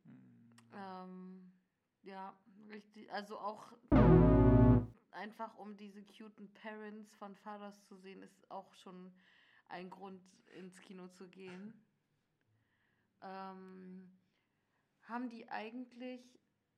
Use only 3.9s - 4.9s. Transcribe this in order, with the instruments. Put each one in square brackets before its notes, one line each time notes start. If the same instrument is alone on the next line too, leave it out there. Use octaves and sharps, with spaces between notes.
[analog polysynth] A1 B2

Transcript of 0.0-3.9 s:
Mhm. Ähm, ja, richtig. Also auch